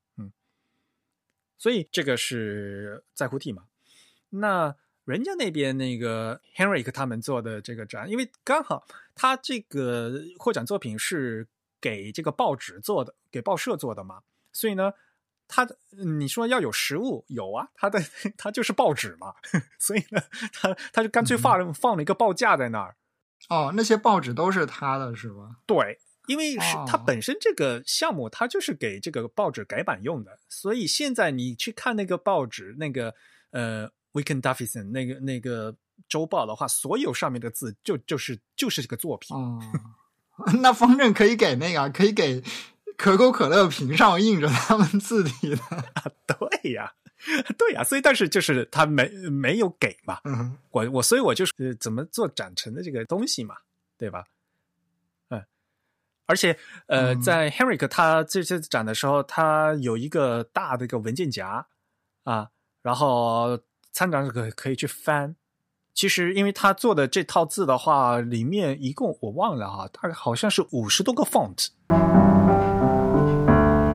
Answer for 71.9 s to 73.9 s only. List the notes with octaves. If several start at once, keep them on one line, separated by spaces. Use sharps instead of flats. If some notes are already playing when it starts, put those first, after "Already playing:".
Already playing: F#2 E3
G2
G3
C3
D3
D2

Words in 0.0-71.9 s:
嗯，所以这个是在乎 T 嘛，那 人家那边那个 Henrik 他们做的这个展，因为刚好他这个获奖作品是 给这个报纸做的，给报社做的嘛，所以呢。他你说要有实物，有啊，他的他就是报纸嘛，所以呢，他他就干脆放了、放了一个报价在那儿。哦，那些报纸都是他的是吧？对，因为是哦它本身这个项目，它就是给这个报纸改版用的，所以现在你去看那个报纸，那个 呃《Weekend Davison》那个那个 周报的话，所有上面的字就就是就是这个作品。哦，那方正可以给那个，可以给可口可乐瓶上印着他们字体的。对呀，对呀，所以但是就是他没没有给嘛，嗯我我所以我就是呃怎么做展陈的这个东西嘛，对吧？嗯，而且 呃，嗯在 Henrik 他这次展的时候，他有一个大的一个文件夹 啊，然后参展者可可以去翻。其实，因为他做的这套字的话，里面一共我忘了哈，大概好像是五十多个 font。